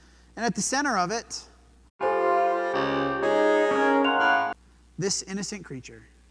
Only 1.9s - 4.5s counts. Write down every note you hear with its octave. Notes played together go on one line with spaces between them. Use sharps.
G3 F4 A4 C5 G#5
C#2 G4
G#3 D#4 F4 C#5
C#4 A#4 G#6
F5 F#5 A#5 C6 F7
A2